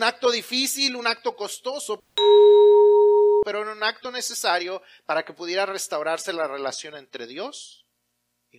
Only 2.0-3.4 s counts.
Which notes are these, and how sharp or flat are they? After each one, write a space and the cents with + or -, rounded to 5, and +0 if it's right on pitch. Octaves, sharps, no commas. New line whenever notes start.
G#4 +0 A#5 +0